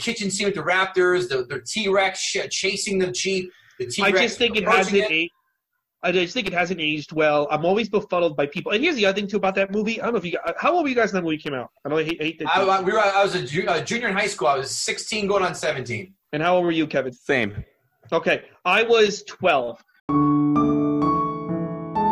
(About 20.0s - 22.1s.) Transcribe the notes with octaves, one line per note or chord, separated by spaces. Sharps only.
D3 C#6
A3 D6
E3 C#6
E3
G#3 A5